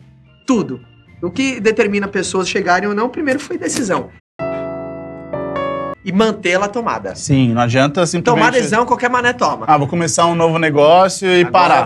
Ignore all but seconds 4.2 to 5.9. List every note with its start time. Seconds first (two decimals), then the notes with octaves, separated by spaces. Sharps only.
4.39 E2 C#3 F#3 E5
5.33 E2 C#3 F#3 D5
5.56 C#5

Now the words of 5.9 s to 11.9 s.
E mantê-la tomada. Sim, não adianta simplesmente. Tomar decisão, qualquer mané toma. Ah, vou começar um novo negócio e Agora, parar.